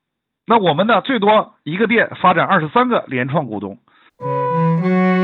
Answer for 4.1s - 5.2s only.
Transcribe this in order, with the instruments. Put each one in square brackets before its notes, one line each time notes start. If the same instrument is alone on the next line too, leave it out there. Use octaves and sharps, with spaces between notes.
[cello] C#3 [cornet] B4
[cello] E3
[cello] F#3 [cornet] F#4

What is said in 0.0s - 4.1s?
那我们呢，最多一个店发展二十三个联创股东。